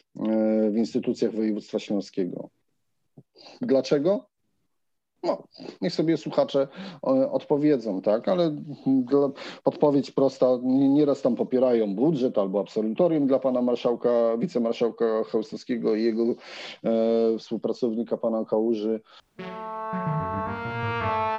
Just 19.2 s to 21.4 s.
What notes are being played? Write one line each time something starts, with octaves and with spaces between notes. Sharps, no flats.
F#3 A3
F#3
D#3
F#2
G2
G2 A#3
A#2
A2
G2 A3